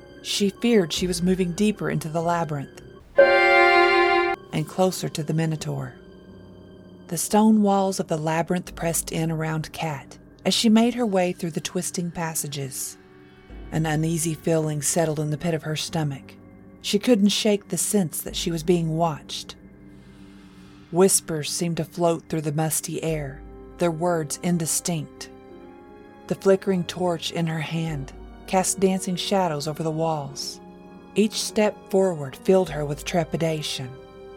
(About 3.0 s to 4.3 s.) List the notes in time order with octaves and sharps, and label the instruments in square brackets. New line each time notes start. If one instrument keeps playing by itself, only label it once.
[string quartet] F4 G4 F5 [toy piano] C#5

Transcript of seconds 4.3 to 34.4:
and closer to the Minotaur. The stone walls of the labyrinth pressed in around Kat as she made her way through the twisting passages. An uneasy feeling settled in the pit of her stomach. She couldn't shake the sense that she was being watched. Whispers seemed to float through the musty air, their words indistinct. The flickering torch in her hand cast dancing shadows over the walls. Each step forward filled her with trepidation.